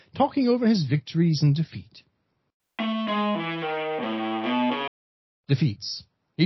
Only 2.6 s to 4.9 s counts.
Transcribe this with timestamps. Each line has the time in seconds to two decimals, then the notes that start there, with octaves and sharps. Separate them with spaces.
2.80 A3
3.08 G#3
3.35 E3
3.62 D#3
3.99 B2
4.03 A2
4.44 B2
4.71 C#3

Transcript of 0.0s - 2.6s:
talking over his victories and defeat.